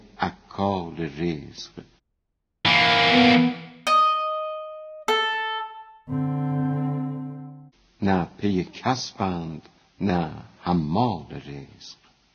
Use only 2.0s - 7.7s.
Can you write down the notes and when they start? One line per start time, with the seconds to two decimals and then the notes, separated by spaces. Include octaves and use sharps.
2.66 E3 A#3
3.12 B3
3.87 D#5
5.08 A4
6.08 D3 C4